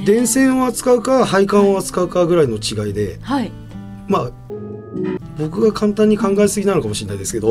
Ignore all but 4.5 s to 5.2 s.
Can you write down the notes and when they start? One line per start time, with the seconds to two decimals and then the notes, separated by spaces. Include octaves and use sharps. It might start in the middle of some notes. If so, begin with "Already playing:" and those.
Already playing: A2 G#4
4.93 D#3 F#3